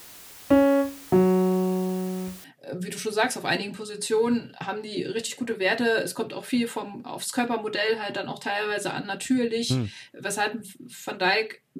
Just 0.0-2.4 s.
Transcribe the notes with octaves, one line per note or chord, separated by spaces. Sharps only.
C#4
F#3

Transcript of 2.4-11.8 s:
äh, wie du schon sagst, auf einigen Positionen haben die richtig gute Werte. Es kommt auch viel vom aufs Körpermodell halt dann auch teilweise an, natürlich. Hm. Weshalb Van Dijk